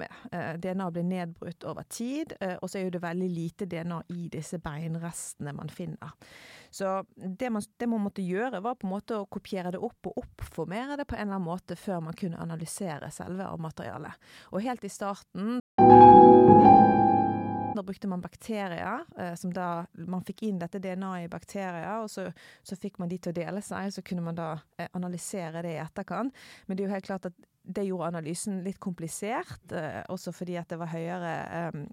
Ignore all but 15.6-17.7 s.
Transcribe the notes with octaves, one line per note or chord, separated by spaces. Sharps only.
A2 F#3 B3 E4 G5
G#5
G#5
A2 F#3 B3 E4
G#2 F3 A3 C#4 E4 G#5
G5